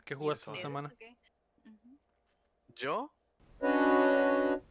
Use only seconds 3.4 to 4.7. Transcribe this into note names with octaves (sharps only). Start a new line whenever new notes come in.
C#4 D4 F#4 B4 C#5 D#5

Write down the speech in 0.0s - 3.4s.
¿Qué ¿Y jugaste esta semana? Yo,